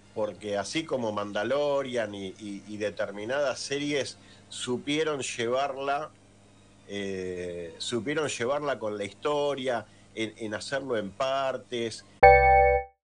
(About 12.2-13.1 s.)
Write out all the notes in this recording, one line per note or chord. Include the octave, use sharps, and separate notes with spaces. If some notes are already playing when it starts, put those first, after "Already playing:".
C2 B4 D5 G5 A6 C#7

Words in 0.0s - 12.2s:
porque así como Mandalorian y, determinadas series supieron llevarla, eh, supieron llevarla con la historia, en, hacerlo en partes,